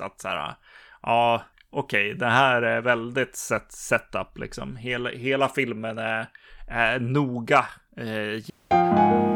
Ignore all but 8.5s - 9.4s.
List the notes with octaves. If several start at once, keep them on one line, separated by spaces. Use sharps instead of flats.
F3 F5 G5
G#2
F#5 G#5
A#3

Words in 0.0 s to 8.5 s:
att så här, ja, okej, okay, det här är väldigt set, setup liksom. Hela, hela filmen är, är noga eh,